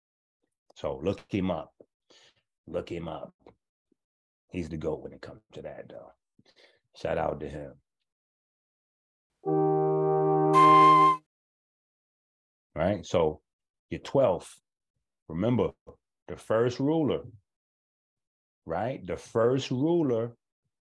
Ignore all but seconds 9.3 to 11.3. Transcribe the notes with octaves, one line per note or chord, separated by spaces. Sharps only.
D#3 G4
C6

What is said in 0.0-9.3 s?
So look him up. Look him up. He's the GOAT when it comes to that, though. Shout out to him.